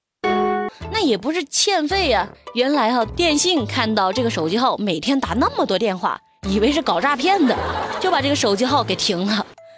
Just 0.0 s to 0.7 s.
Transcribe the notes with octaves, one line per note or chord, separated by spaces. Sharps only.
G#3 F#4